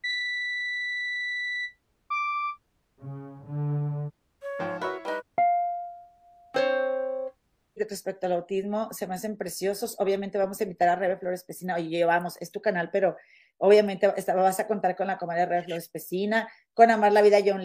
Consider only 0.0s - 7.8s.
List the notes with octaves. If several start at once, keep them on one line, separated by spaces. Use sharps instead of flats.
B6
D6
C#3
D3
C#5
G#2 F3 G5
E4 F#4 A#4 B4 C#5 E5
G3 D#4 B4
F5
C4 C5 C#5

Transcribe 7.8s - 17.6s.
de respecto al autismo se me hacen preciosos. Obviamente vamos a invitar a Rebe Flores Pesina, oye, vamos, es tu canal, pero obviamente vas a contar con la comadre Rebe Flores Pesina, con Amar la Vida John